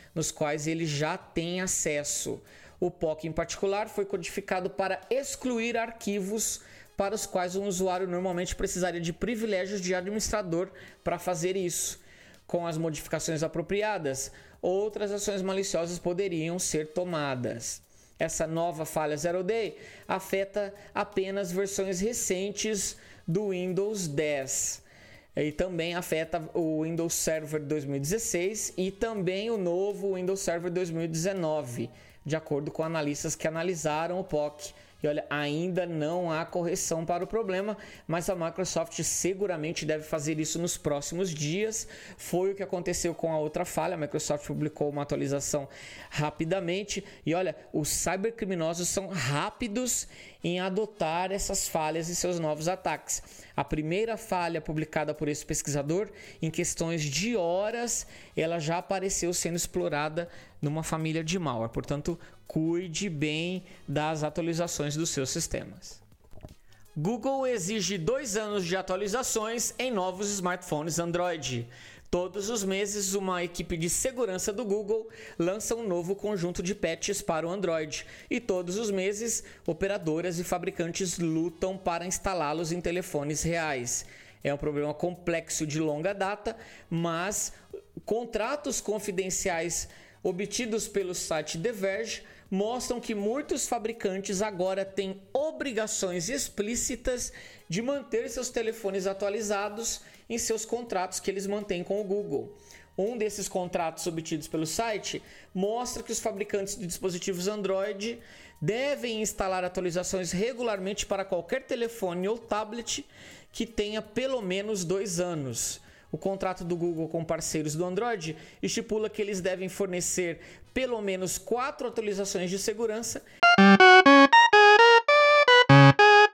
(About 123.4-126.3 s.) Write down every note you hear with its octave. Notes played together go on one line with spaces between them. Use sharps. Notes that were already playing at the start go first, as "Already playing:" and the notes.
F5
G3
F#4
C#4
A#5
G#4
A#4
D5
B4
C#3
G#4